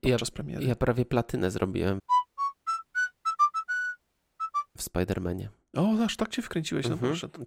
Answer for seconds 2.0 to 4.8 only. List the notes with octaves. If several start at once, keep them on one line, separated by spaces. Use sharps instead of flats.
B5
C#6
E6
F#6
E6
D6
E6
F#6
E6
D6